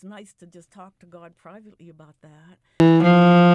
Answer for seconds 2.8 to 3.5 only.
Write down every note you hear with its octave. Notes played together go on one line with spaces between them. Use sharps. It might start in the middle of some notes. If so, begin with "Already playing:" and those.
Already playing: E3
F3